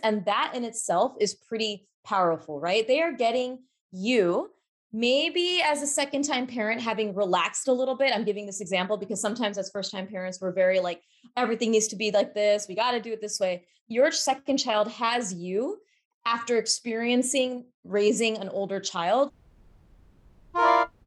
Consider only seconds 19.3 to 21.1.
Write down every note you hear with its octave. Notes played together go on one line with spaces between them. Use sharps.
E4 F4 A#4 D5 F5